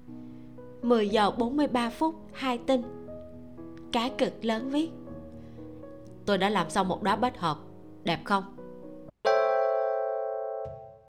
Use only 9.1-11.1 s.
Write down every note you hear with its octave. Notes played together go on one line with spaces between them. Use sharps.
A4 C5 C#5 E5 G5